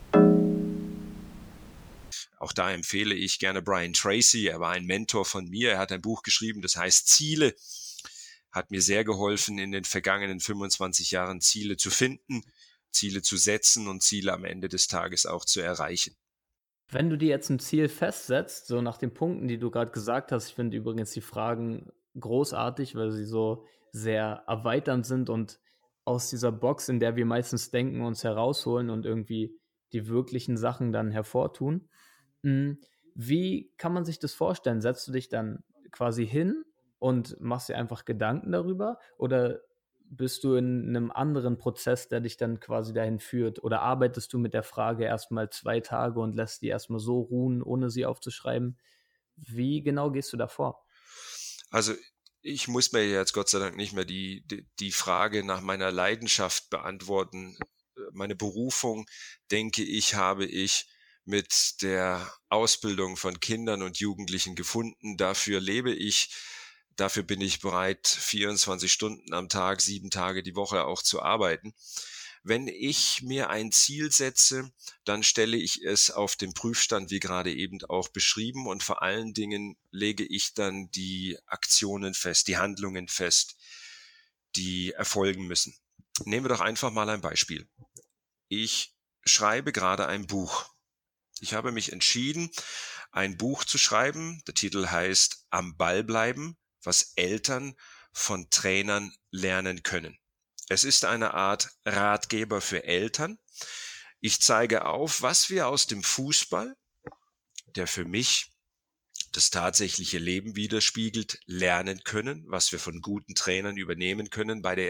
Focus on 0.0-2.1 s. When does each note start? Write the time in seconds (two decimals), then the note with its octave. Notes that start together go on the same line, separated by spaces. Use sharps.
0.13 F3 G#3 A#3 D#4 G#4 D5